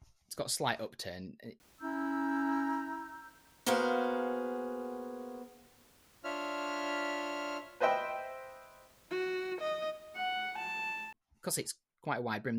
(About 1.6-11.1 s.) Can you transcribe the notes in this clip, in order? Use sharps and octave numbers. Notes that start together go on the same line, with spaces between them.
C#4 E4 A#5 E6 G6
A#3 B3 F#4 G#4 C5 F5
D4 F4 C#5 E5 F6
B4 C5 D#5 E5 G5
F#4
D#5
F#5
A5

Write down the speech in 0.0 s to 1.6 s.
it's got a slight upturn